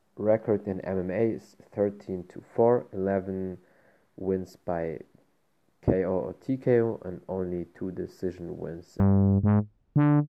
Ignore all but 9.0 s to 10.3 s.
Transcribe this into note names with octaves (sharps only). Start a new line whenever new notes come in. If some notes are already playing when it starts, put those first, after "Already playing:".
Already playing: G2
G#2
D3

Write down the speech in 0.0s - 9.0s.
record in MMA is 13 to 4, 11 wins by KO or TKO, and only two decision wins.